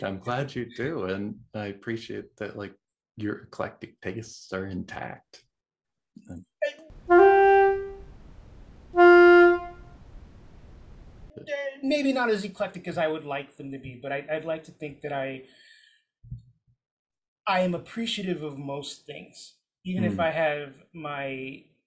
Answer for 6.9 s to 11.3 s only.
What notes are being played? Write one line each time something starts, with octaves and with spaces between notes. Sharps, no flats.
F4
G4
F4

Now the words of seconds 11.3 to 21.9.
maybe not as eclectic as I would like them to be, but I, I'd like to think that I I am appreciative of most things, even if Hmm. I have my